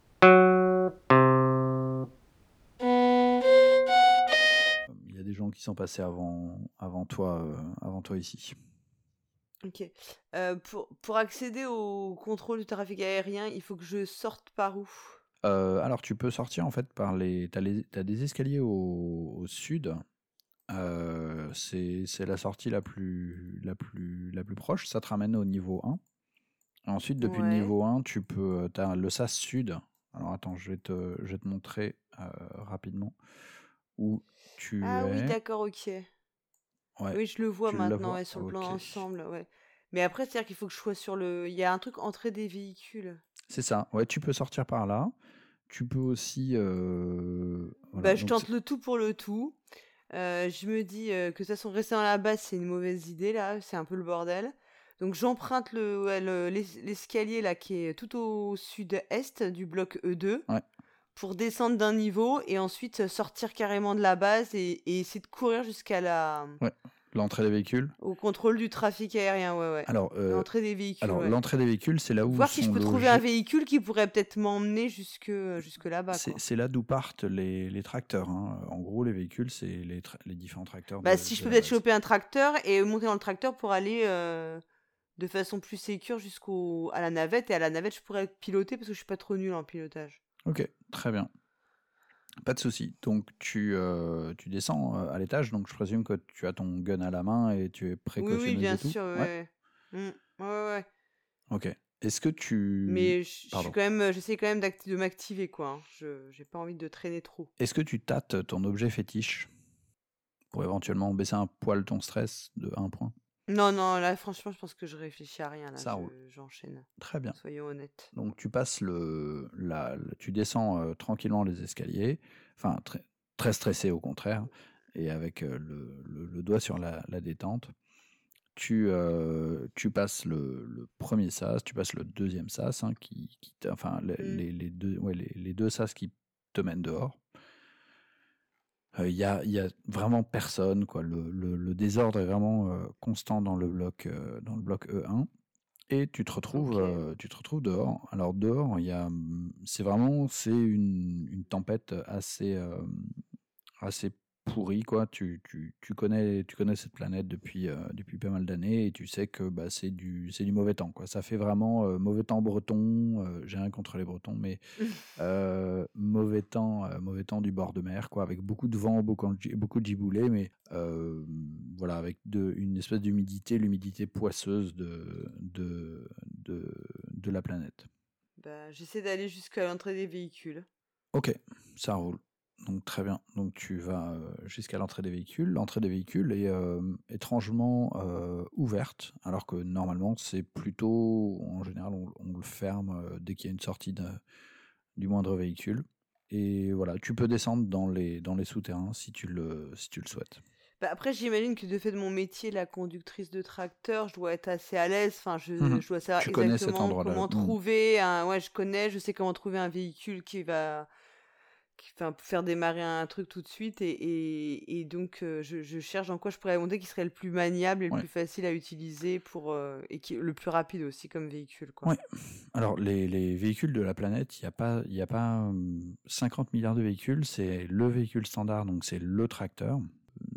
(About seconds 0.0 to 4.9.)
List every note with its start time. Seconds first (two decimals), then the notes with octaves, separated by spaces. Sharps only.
0.22 F#3
1.10 C3
2.82 B3
3.43 C5
3.88 F#5
4.29 D#5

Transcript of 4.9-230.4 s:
il y a des gens qui sont passés avant, avant, toi, euh, avant toi ici. Ok. Euh, pour, pour accéder au contrôle du trafic aérien, il faut que je sorte par où? Euh, alors tu peux sortir en fait par les... Tu as, des escaliers au, au sud. Euh, c'est la sortie la plus, la, plus, la plus proche. Ça te ramène au niveau 1. Ensuite, depuis le niveau 1, tu peux. As le SAS Sud. Alors attends, je vais te, je vais te montrer euh, rapidement où tu Ah es. oui, d'accord, ok. Ouais. Oui, je le vois maintenant, vois ouais, sur le plan ensemble, ouais. Mais après, c'est-à-dire qu'il faut que je sois sur le. Il y a un truc entrée des véhicules. C'est ça. Ouais, tu peux sortir par là. Tu peux aussi. euh, voilà, bah, je tente le tout pour le tout. Euh, je me dis euh, que de toute façon, rester dans la base, c'est une mauvaise idée, là. C'est un peu le bordel. Donc, j'emprunte le, ouais, le- l'escalier, là, qui est tout au sud-est du bloc E2. Ouais. Pour descendre d'un niveau et ensuite sortir carrément de la base et, et essayer de courir jusqu'à la. L'entrée des véhicules. au contrôle du trafic aérien, ouais, ouais. Alors, euh, L'entrée des véhicules. alors ouais. l'entrée des véhicules, c'est là où. Voir si je peux trouver un véhicule qui pourrait peut-être m'emmener jusque, jusque là-bas. C'est là d'où partent les, les tracteurs. hein. En gros, les véhicules, c'est les, les différents tracteurs. Bah, de- si je peux peut-être choper un tracteur et monter dans le tracteur pour aller euh, de façon plus sécure jusqu'au à la navette. Et à la navette, je pourrais piloter parce que je suis pas trop nul en pilotage. Ok, très bien. Pas de souci. Donc, tu, euh, tu descends euh, à l'étage. Donc, je présume que tu as ton gun à la main et tu es Oui, précautionneuse oui, bien et tout. sûr. Ouais. Ouais. ouais. Ouais, ouais. Ok. Est-ce que tu. Mais je je suis pardon. quand même, euh, j'essaie quand même de m'activer, quoi. hein. Je j'ai pas envie de traîner trop. Est-ce que tu tâtes ton objet fétiche pour éventuellement baisser un poil ton stress de 1 point? Non, non, là, franchement, je pense que je réfléchis à rien. Là, Ça Je- roule. J'enchaîne. Très bien. Soyons honnêtes. Donc tu passes le, la, le- tu descends euh, tranquillement les escaliers, enfin très, très stressé au contraire, et avec euh, le, le- le doigt sur la, la détente. Tu, euh, tu passes le, le premier sas, tu passes le deuxième sas, hein, qui, qui enfin les, Mm. les- les deux, ouais, les, les deux sas qui te mènent dehors. Il y, a, y a vraiment personne, quoi. Le, le- le désordre est vraiment euh, constant dans le bloc, euh, dans le bloc E1. Et tu te retrouves, euh, tu te retrouves dehors. Alors dehors, il y a, c'est vraiment, c'est une, une tempête assez, euh, assez pourrie, quoi. Tu, tu, tu connais, tu connais cette planète depuis, euh, depuis pas mal d'années et tu sais que bah, c'est du, c'est du mauvais temps, quoi. Ça fait vraiment euh, mauvais temps breton. euh, J'ai rien contre les Bretons, mais mauvais temps, mauvais temps du bord de mer, quoi, avec beaucoup de vent, beaucoup, beaucoup de giboulées, mais voilà, avec de, une espèce d'humidité, l'humidité poisseuse de, de, de, de la planète. Bah, j'essaie d'aller jusqu'à l'entrée des véhicules. Ok, ça roule. Donc très bien. Donc tu vas euh, jusqu'à l'entrée des véhicules. L'entrée des véhicules est euh, étrangement euh, ouverte, alors que normalement c'est plutôt, en général, on, on le ferme dès qu'il y a une sortie de- du moindre véhicule. Et voilà, tu peux descendre dans les, dans les souterrains si tu le, si tu le souhaites. Bah, après, j'imagine que de fait de mon métier, la conductrice de tracteur, je dois être assez à l'aise. Enfin, je, je dois savoir Tu exactement comment Mhm. trouver un. Ouais, je connais, je sais comment trouver un véhicule qui va. Enfin, pour faire démarrer un truc tout de suite. Et, et, et donc, euh, je, je cherche dans quoi je pourrais monter qui serait le plus maniable et le Ouais. plus facile à utiliser pour, euh, et qui, le plus rapide aussi comme véhicule. Quoi. Ouais. Alors, les, les véhicules de la planète, il n'y a pas, il a pas hum, 50 milliards de véhicules. C'est le véhicule standard, donc c'est le tracteur.